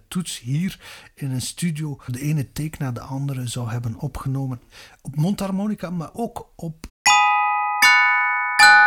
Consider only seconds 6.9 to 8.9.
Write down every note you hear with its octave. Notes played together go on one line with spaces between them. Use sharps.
G#5 B5 D#6 B6 D#7
B5 D#6 F#6 A6 C#7
G#5 D#6 F#6 A6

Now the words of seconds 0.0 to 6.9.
Toets hier in een studio de ene take na de andere zou hebben opgenomen. Op mondharmonica, maar ook op